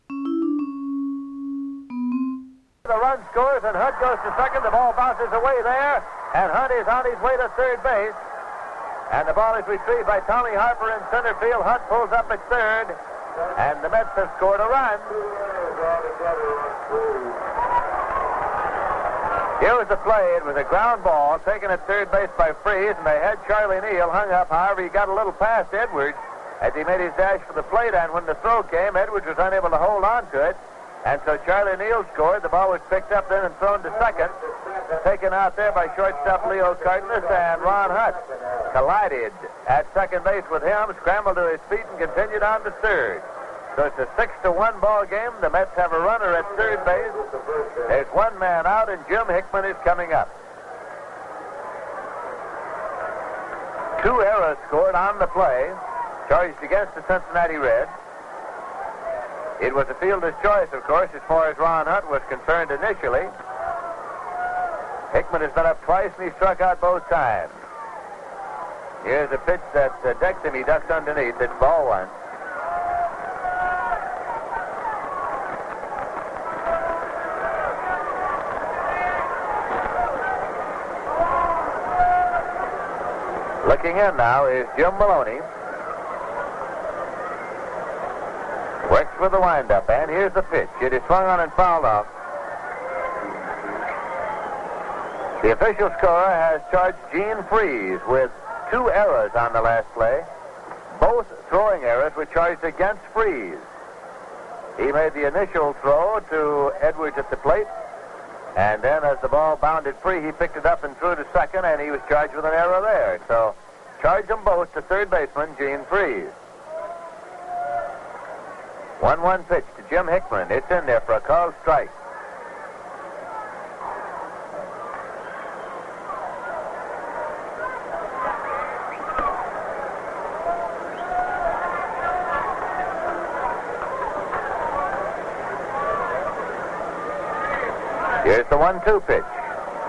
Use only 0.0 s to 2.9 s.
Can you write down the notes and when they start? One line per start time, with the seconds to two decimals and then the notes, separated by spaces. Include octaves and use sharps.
0.10 C#4
0.25 E4
0.42 D4
0.59 C#4
1.90 B3
2.12 C4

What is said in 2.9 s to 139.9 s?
The run scores, and Hunt goes to second. The ball bounces away there, and Hunt is on his way to third base. And the ball is retrieved by Tommy Harper in center field. Hunt pulls up at third. And the Mets have scored a run. Here was the play. It was a ground ball taken at third base by Freese, and they had Charlie Neal hung up. However, he got a little past Edwards as he made his dash for the plate, and when the throw came, Edwards was unable to hold on to it. And so Charlie Neal scored. The ball was picked up then and thrown to second. Taken out there by shortstop Leo Cardenas and Ron Hunt. Collided at second base with him, scrambled to his feet and continued on to third. So it's a six to one ball game. The Mets have a runner at third base. There's one man out, and Jim Hickman is coming up. Two errors scored on the play, charged against the Cincinnati Reds. It was a fielder's choice, of course, as far as Ron Hunt was concerned initially. Hickman has been up twice, and he struck out both times. Here's a pitch that uh, decks him. He ducks underneath. It's ball one. Looking in now is Jim Maloney. The windup, and here's the pitch. It is swung on and fouled off. The official scorer has charged Gene Freese with two errors on the last play. Both throwing errors were charged against Freese. He made the initial throw to Edwards at the plate, and then as the ball bounded free, he picked it up and threw to second, and he was charged with an error there. So, charge them both to third baseman Gene Freese. 1-1 pitch to Jim Hickman. It's in there for a called strike. Here's the one-two pitch.